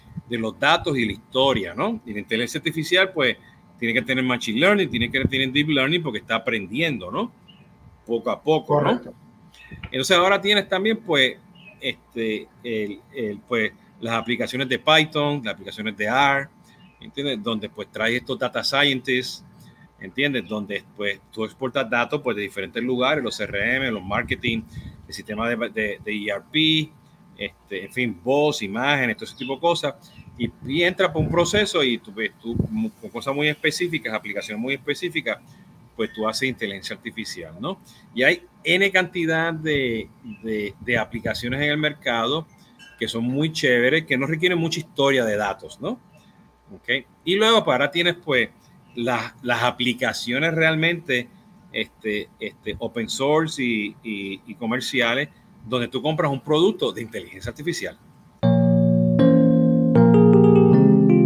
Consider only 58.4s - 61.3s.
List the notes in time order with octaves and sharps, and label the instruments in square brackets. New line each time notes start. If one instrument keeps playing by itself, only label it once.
[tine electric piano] A#2 F3 A#3 C#5
E3 A#3 C#4 C5
A#2 F3 A#3 A#4
G#4
G4
G#4
G4
C#3 E3 G#3 C4
F4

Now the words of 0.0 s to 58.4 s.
de, los datos y la historia, ¿no? Y la inteligencia artificial pues tiene que tener machine learning, tiene que tener deep learning porque está aprendiendo, ¿no? Poco a poco, ¿no? Entonces ahora tienes también pues, este, el, el, pues las aplicaciones de Python, las aplicaciones de R, ¿entiendes? Donde pues trae estos data scientists, ¿entiendes? Donde pues tú exportas datos pues de diferentes lugares, los CRM, los marketing, el sistema de, de, ERP, este, en fin, voz, imágenes, todo ese tipo de cosas, y, y entra por un proceso y tú, ves tú con cosas muy específicas, aplicaciones muy específicas, pues tú haces inteligencia artificial, ¿no? Y hay N cantidad de, de, de aplicaciones en el mercado que son muy chéveres, que no requieren mucha historia de datos, ¿no? Okay. Y luego para pues, tienes pues las, las aplicaciones realmente este, este, open source y, y, comerciales donde tú compras un producto de inteligencia artificial.